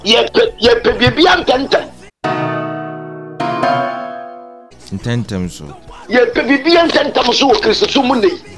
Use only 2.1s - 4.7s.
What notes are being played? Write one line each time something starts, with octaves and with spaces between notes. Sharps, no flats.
B2 D#3 A3 F#4 F#5
C#3 E3 A#3 F4
B3 F4 C#5 E5 F5 G5